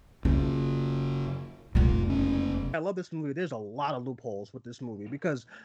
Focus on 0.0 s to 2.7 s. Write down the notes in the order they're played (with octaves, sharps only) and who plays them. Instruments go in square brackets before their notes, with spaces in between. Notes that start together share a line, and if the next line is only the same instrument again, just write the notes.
[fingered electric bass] F#1 C#3 [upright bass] F4
[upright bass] F1 B3 [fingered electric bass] A#2
[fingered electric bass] F#1 C#4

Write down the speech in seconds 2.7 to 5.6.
I love this movie. There's a lot of loopholes with this movie because